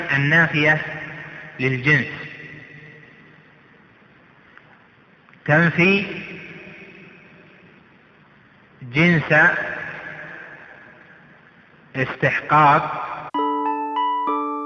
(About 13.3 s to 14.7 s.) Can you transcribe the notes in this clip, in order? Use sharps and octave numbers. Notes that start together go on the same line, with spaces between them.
D4 A4 B5
A5
B5
D4 A4 D6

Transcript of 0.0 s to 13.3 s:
النافية للجنس. تنفي جنس استحقاق